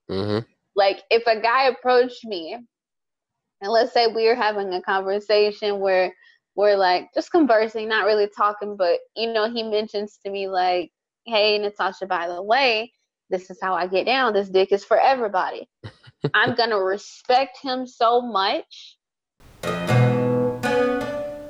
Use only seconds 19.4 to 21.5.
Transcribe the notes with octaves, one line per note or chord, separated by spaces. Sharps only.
F2 D#5
G#2 B2 E3
B3 C#4
D4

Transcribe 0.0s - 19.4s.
Mm-hmm. Like if a guy approached me, and let's say we are having a conversation where we're like just conversing, not really talking, but you know he mentions to me like, "Hey Natasha, by the way, this is how I get down. This dick is for everybody. I'm going to respect him so much